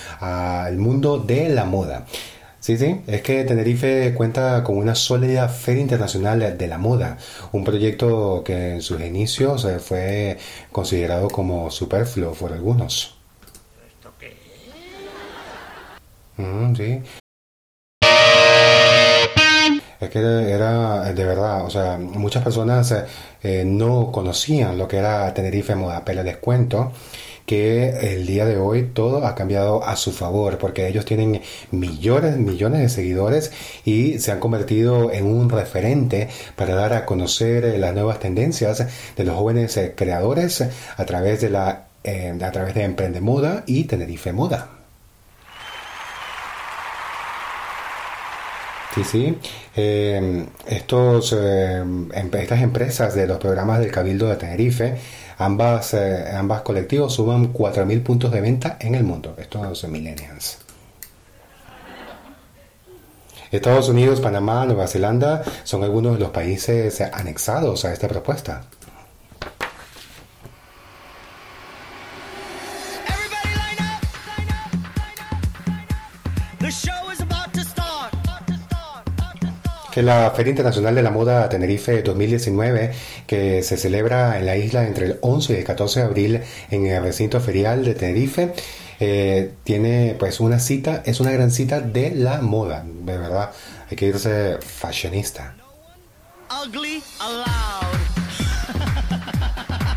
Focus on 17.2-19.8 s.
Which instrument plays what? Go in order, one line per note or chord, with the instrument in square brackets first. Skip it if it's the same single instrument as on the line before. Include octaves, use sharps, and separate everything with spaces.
[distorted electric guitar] A#4 D5 [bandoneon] D#5
[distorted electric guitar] D#4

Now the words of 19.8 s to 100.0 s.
es que era de verdad, o sea, muchas personas eh, no conocían lo que era Tenerife Moda, pero les cuento que el día de hoy todo ha cambiado a su favor porque ellos tienen millones, millones de seguidores y se han convertido en un referente para dar a conocer eh, las nuevas tendencias de los jóvenes eh, creadores a través de la a través de Emprende Moda y Tenerife Moda. Sí, sí. Eh, estos, eh, em- estas empresas de los programas del Cabildo de Tenerife, ambas, eh, ambas colectivos suman 4.000 puntos de venta en el mundo. Estos millennials. Estados Unidos, Panamá, Nueva Zelanda son algunos de los países anexados a esta propuesta. La Feria Internacional de la Moda Tenerife 2019, que se celebra en la isla entre el 11 y el 14 de abril en el recinto ferial de Tenerife, eh, tiene pues una cita, es una gran cita de la moda, de verdad, hay que irse fashionista. Ugly.